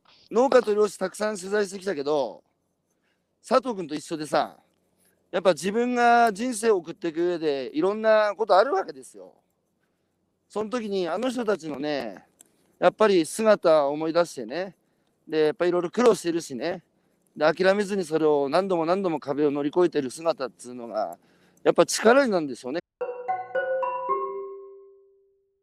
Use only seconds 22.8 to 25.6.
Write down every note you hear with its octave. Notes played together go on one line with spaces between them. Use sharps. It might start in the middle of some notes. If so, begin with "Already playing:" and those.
B4
F#5
C5
B5
G4